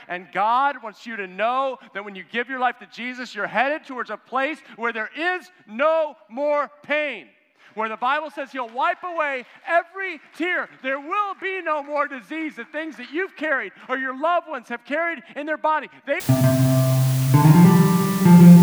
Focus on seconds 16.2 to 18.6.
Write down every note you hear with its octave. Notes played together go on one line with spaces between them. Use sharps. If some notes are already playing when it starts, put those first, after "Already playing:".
C3
C3
D3
D#3
F3
G3
F3
F3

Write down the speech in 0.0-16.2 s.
And God wants you to know that when you give your life to Jesus, you're headed towards a place where there is no more pain where the Bible says He'll wipe away every tear. There will be no more disease. The things that you've carried or your loved ones have carried in their body, they